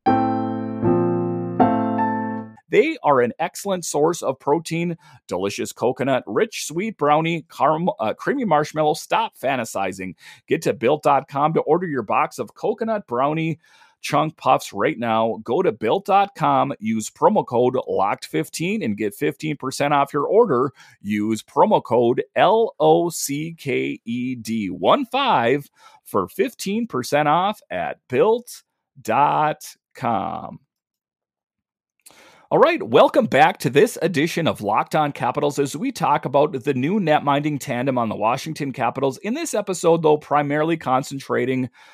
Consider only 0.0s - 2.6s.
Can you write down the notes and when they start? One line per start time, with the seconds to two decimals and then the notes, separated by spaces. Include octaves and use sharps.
0.06 A2 A3 C4 G5
0.82 A#2 F3 C4
1.59 A2 A3 C4 F5
1.98 A5